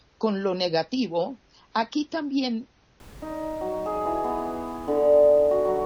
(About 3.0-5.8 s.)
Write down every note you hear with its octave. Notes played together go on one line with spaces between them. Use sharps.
D#4
F#3
G#4
E3
B3
D3
F#4
F#3